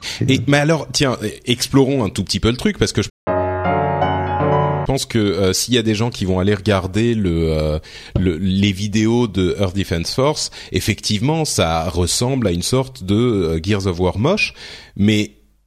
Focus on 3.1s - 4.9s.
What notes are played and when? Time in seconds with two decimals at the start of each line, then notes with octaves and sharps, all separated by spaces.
3.27 F#2 D#5
3.64 D3 F#3 F5
4.01 F#2 F#5
4.27 G#5
4.40 D3 F#3
4.52 B5